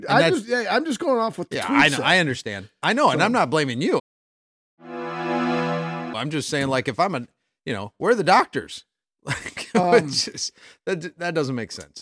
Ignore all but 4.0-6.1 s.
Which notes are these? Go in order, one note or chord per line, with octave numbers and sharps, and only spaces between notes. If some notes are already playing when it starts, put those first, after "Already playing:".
E3 B3 F4 D5 G#5 E6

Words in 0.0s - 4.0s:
And I just, yeah, I'm just going off with the Yeah, I know. I understand. I know, and I'm not blaming you.